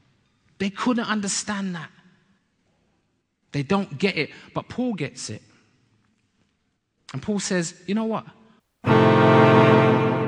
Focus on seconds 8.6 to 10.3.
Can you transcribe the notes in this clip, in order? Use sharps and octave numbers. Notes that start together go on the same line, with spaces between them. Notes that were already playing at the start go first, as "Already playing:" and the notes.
A2 C3 D#3 F3 A3